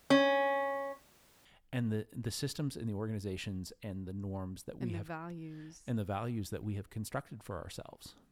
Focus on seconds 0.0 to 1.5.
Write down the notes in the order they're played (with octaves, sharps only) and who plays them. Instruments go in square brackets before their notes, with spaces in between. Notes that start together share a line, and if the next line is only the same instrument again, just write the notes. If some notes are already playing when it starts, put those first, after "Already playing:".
[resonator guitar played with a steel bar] C#4